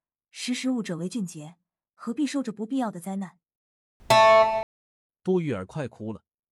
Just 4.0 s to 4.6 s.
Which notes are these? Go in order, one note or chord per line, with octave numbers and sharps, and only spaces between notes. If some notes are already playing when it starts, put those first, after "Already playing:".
A3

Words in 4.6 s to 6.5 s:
杜玉儿快哭了。